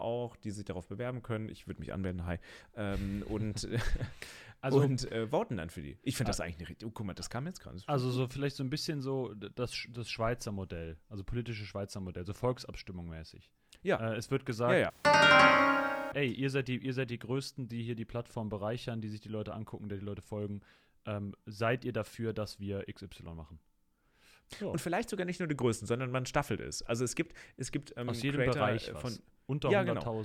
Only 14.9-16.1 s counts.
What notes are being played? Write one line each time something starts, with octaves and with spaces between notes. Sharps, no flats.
D4
D#4
A#4
C4
C#4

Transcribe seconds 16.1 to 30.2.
ey, ihr seid, die, ihr seid die Größten, die hier die Plattform bereichern, die sich die Leute angucken, der die Leute folgen. Ähm, seid ihr dafür, dass wir XY machen? Ja. Und vielleicht sogar nicht nur die größten, sondern man staffelt es. Also es gibt, es gibt ähm, Aus jedem Creator Bereich von unter ja, 100.000.